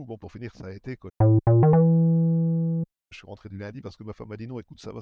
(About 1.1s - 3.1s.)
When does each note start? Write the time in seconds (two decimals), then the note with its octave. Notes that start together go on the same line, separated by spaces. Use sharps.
1.20 A2
1.47 A#2
1.63 D#3
1.73 E3